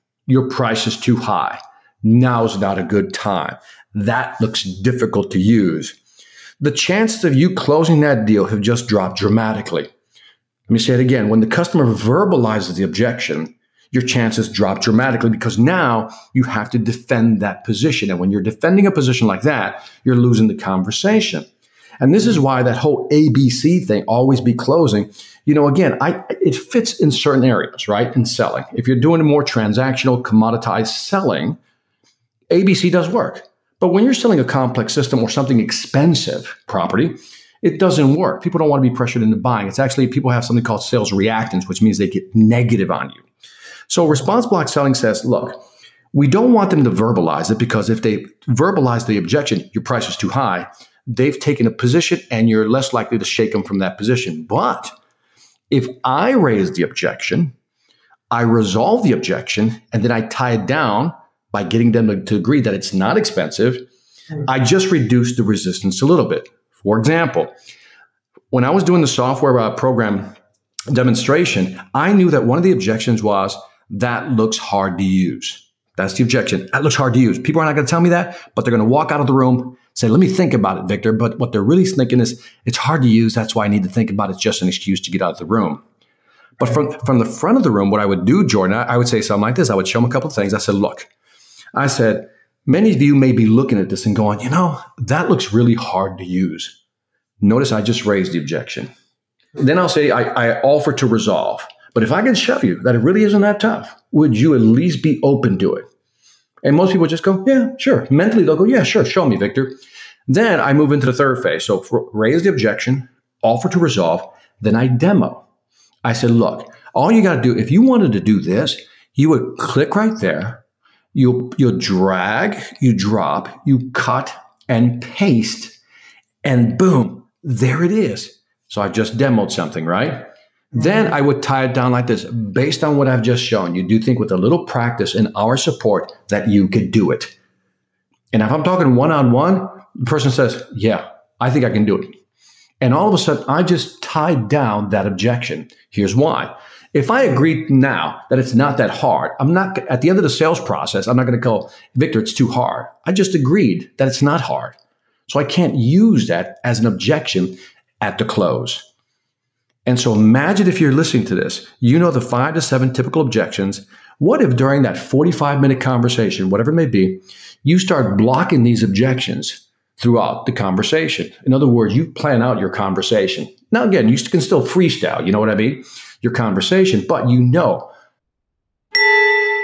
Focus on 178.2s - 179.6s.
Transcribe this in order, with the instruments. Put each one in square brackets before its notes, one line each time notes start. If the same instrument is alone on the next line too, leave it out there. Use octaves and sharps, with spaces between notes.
[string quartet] G#4 A4 A5 [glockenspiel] B6